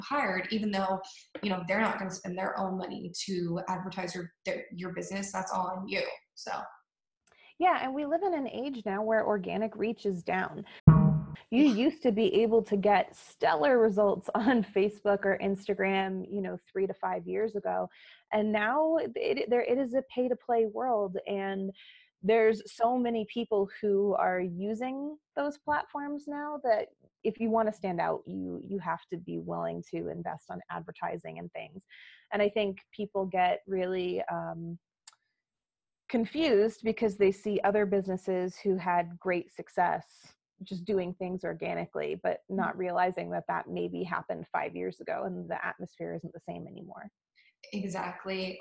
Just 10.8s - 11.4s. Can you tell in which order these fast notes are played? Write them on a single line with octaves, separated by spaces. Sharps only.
D#3 A3 G3